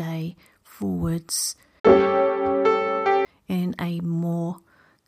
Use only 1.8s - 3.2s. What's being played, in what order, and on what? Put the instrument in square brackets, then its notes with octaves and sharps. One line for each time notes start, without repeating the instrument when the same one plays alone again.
[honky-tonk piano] G3 C#4 G4 [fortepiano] A4
[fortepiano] A4
G4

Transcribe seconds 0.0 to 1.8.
day forwards